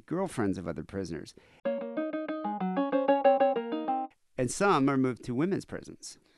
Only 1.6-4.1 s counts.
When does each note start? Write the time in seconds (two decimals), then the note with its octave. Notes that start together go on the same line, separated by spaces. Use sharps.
1.65 A#3 C#5
1.81 A#3
1.97 D#4
2.13 D#4
2.28 D#4
2.44 G#3
2.60 F#3
2.77 C#4
2.92 C#4 C5
3.08 C#4 C#5
3.24 C4 C#5
3.40 C4 C#5
3.56 A#3 A#4
3.72 D#4
3.88 C4